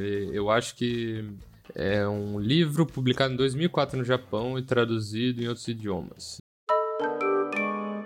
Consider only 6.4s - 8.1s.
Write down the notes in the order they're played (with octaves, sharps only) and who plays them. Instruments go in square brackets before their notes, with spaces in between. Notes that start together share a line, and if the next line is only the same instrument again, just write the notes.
[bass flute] A4 [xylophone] D#5 B5 E6
[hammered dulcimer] D3 B3 [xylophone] A#4 A5 G6
[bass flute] G4 [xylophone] E6 D7
[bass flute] G#3 [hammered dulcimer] D5 C#6 [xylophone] D7 D#7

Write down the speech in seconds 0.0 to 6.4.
Eu acho que é um livro publicado em 2004 no Japão e traduzido em outros idiomas.